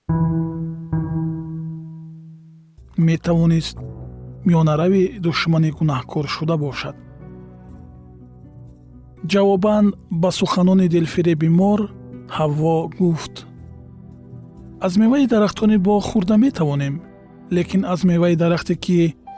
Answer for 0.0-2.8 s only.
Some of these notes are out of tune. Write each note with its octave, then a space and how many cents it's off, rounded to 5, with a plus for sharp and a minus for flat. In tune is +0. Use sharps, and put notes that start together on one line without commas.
E3 -20
E3 -45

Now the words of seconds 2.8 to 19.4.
метавонист миёнарави душмани гунаҳкоршуда бошад ҷавобан ба суханони дилфиреби мор ҳавво гуфт. Аз меваи дарахтони боғ хӯрда метавонем лекин аз меваи дарахте ки